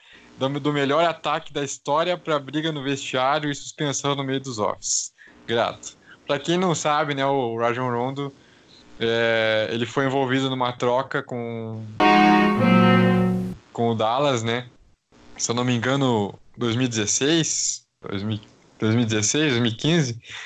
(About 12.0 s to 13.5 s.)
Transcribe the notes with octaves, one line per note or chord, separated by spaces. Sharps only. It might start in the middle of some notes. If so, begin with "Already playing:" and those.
Already playing: F3 G#3 D#4 F#4
A#2 F#3 C4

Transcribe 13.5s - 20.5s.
com o Dallas, né? Se eu não me engano, 2016, 2016, 2015.